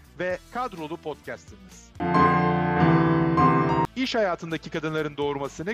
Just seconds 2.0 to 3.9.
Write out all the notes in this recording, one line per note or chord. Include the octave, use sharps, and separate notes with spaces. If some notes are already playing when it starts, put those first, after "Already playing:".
Already playing: F2 D3 F3 F5
F2 D3 F3 C6
D2 C3 E3
D2 C3 E3 C6
A#5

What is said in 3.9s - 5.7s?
İş hayatındaki kadınların doğurmasını